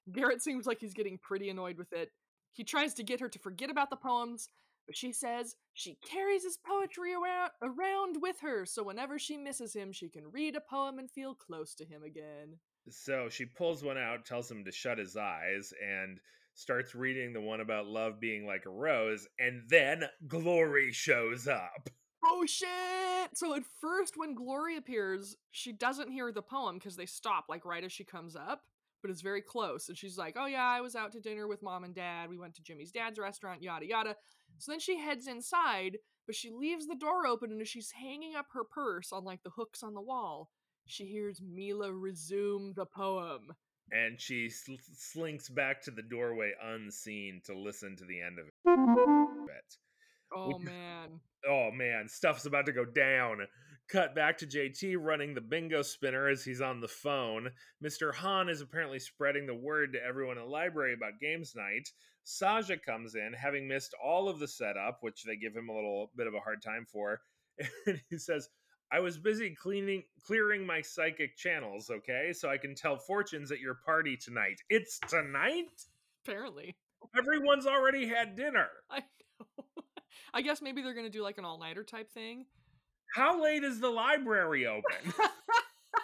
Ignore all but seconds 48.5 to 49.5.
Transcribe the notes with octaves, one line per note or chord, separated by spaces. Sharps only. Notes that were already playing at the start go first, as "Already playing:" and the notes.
F4
C4
A#3
B4
D4